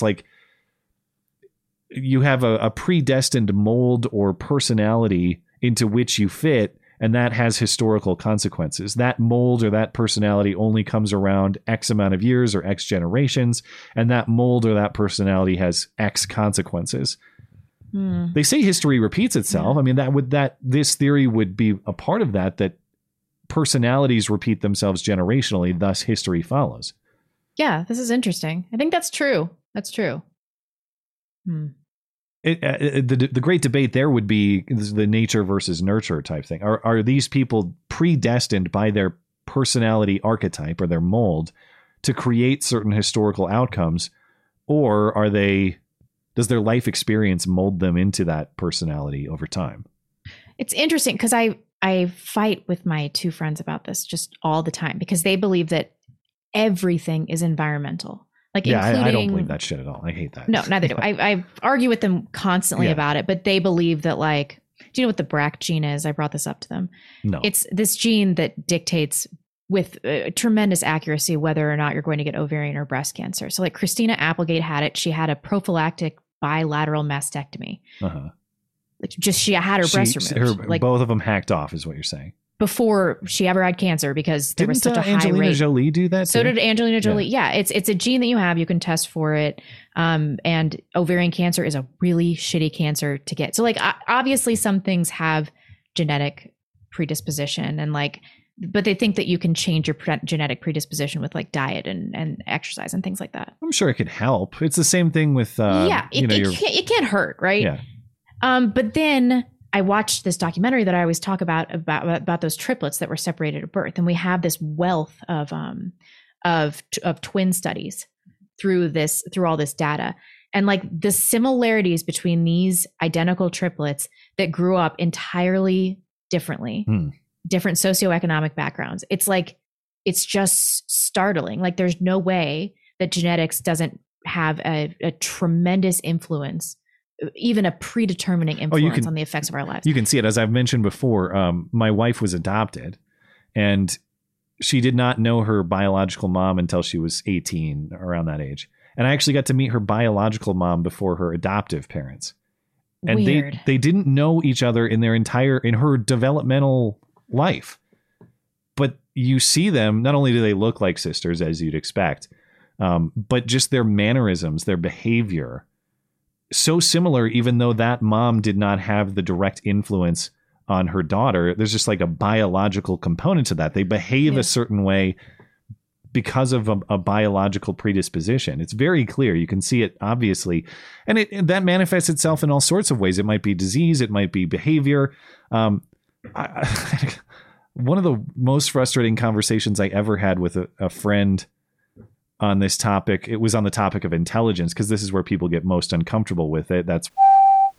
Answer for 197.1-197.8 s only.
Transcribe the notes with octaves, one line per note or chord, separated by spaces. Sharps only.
G5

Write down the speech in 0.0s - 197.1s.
like you have a, a predestined mold or personality into which you fit, and that has historical consequences. That mold or that personality only comes around X amount of years or X generations, and that mold or that personality has X consequences Hmm. they say history repeats itself. I mean, that would that this theory would be a part of that. That personalities repeat themselves generationally, thus history follows. Yeah, this is interesting. I think that's true. That's true. Hmm. It, uh, the the great debate there would be the nature versus nurture type thing. Are are these people predestined by their personality archetype or their mold to create certain historical outcomes, or are they? Does their life experience mold them into that personality over time? It's interesting because I I fight with my two friends about this just all the time because they believe that everything is environmental. Like yeah, I, including I don't believe that shit at all. I hate that. No, neither do I. I argue with them constantly Yeah. about it, but they believe that like, do you know what the BRCA gene is? I brought this up to them. No. It's this gene that dictates with uh, tremendous accuracy whether or not you're going to get ovarian or breast cancer. So like Christina Applegate had it. She had a prophylactic bilateral mastectomy. Uh-huh. Like just she had her She- breast removed. her- like both of them hacked off, is what you're saying. before she ever had cancer because there was Didn't such uh, a high Angelina rate. Jolie do that? So too? did Angelina Jolie. Yeah. it's it's a gene that you have. You can test for it. Um, and ovarian cancer is a really shitty cancer to get. So like obviously some things have genetic predisposition and like, but they think that you can change your pre- genetic predisposition with like diet and and exercise and things like that. I'm sure it could help. It's the same thing with uh, yeah, it, you know, it, your can't, it can't hurt, right? yeah. Um, but then I watched this documentary that I always talk about about about those triplets that were separated at birth, and we have this wealth of um of of twin studies through this through all this data. And like the similarities between these identical triplets that grew up entirely differently Hmm. different socioeconomic backgrounds. It's like it's just startling. Like there's no way that genetics doesn't have a, a tremendous influence even a predetermining Oh, influence can- on the effects of our lives You can see it as I've mentioned before. Um, my wife was adopted, and she did not know her biological mom until she was 18, around that age. And I actually got to meet her biological mom before her adoptive parents. And Weird. they they didn't know each other in their entire in her developmental life. But you see them, not only do they look like sisters as you'd expect, um, but just their mannerisms, their behavior, so similar, even though that mom did not have the direct influence on her daughter. There's just like a biological component to that. They behave Yeah. a certain way because of a, a biological predisposition. It's very clear. You can see it obviously, and it and that manifests itself in all sorts of ways. It might be disease. It might be behavior. Um, I, one of the most frustrating conversations I ever had with a, a friend on this topic. It was on the topic of intelligence because this is where people get most uncomfortable with it. That's